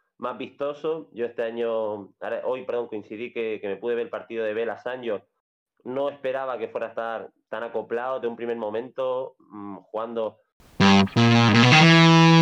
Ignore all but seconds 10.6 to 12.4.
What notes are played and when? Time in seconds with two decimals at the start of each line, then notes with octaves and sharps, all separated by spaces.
10.80 G2
11.17 A#2
11.48 G#2
11.53 A#2
11.63 B2
11.72 D#3
11.80 E3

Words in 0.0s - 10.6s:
más vistoso. Yo este año, hoy, perdón, coincidí que, me pude ver el partido de Vela Sancho. No esperaba que fuera a estar tan acoplado de un primer momento, mm, jugando